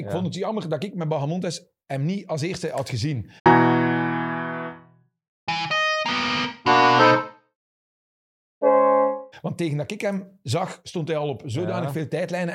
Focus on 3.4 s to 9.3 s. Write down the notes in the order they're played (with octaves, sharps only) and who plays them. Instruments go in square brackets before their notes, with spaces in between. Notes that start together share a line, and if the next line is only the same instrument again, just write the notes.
[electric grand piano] B2 E3 F#4 G#5 A#5
[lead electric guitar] E3
D#5
A#3 B3
[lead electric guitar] B2 [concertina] A#3 D4 F#4
[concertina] D#4 A4 C5
[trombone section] G#3 C#4 C5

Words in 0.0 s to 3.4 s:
Ik Ja. vond het jammer dat ik met Bahamontes hem niet als eerste had gezien.